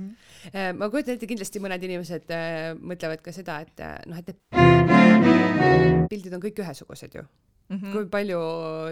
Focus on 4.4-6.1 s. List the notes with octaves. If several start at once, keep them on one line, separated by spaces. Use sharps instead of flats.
E2 C3 E3 F4
D3 F#3 A3 C4 F4
A2 F#3 B3 D#4 E4
D#2 C#3 E3 F#4